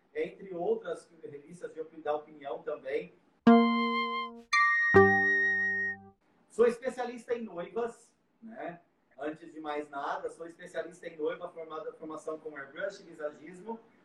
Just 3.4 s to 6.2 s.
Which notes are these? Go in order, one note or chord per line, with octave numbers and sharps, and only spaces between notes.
A#3 C6
D6 A#6 C7
G2 G4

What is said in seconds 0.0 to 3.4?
entre outras revistas de, da opinião também.